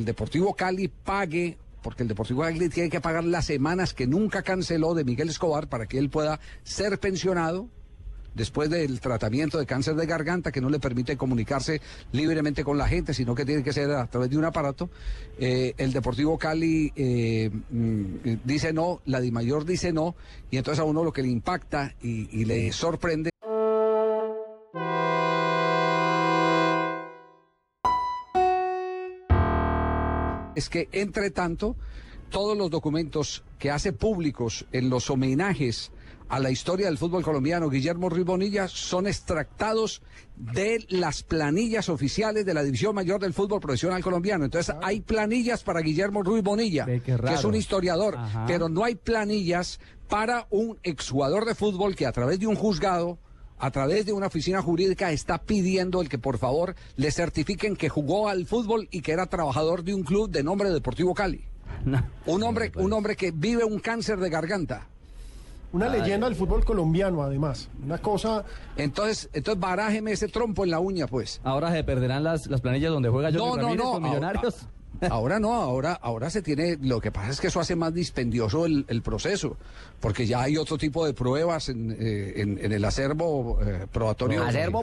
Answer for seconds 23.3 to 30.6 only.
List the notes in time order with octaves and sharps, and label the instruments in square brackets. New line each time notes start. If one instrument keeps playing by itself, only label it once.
[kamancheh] A3
[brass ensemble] E3 E4 F#4 G4 B4 C5
[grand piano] B5
F#4
D#1